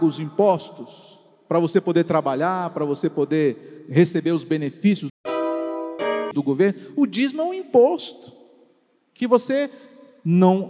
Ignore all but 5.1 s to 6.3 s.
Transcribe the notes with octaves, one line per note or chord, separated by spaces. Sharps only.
E4 G4 B4 D#5
A#3 D#4 G#4 A#4 D5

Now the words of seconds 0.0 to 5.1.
os impostos para você poder trabalhar, para você poder receber os benefícios